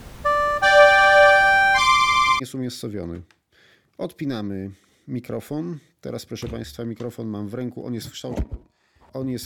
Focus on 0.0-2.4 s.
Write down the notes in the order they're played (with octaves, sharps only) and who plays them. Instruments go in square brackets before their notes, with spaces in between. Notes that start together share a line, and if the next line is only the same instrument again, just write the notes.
[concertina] D5
[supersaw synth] D5 [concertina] G5
[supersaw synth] C6 D6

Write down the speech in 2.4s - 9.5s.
jest umiejscowiony. Odpinamy mikrofon. Teraz proszę Państwa mikrofon mam w ręku. On jest w kształcie, on jest